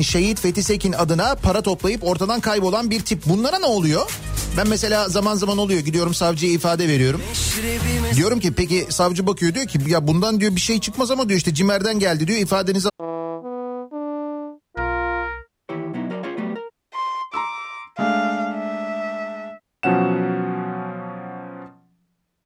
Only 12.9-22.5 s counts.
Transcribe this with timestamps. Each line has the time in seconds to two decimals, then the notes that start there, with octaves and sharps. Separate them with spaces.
13.00 E3
13.43 B3
13.93 D4
14.77 B1 F4 A#4
15.69 D#2 E3 E4 G4 C#5
15.93 B2 F#3 B3 D#4 E4
16.10 F#3 A#4 B4 D5
16.23 C#4 F4 G#4 C#5 F5
16.37 F#3 G3 A3 B3
16.55 A#4
16.94 C6
17.34 A#5 C6 D6 E6
17.98 G#3 A3 D4 F5
18.54 E5
19.83 B2 F3 F#3 C#4 F#5 E7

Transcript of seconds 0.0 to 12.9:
şehit Fethi Sekin adına para toplayıp ortadan kaybolan bir tip. Bunlara ne oluyor? Ben mesela zaman zaman oluyor gidiyorum savcıya ifade veriyorum. Diyorum ki peki savcı bakıyor diyor ki ya bundan diyor bir şey çıkmaz ama diyor işte cimerden geldi diyor ifadenizi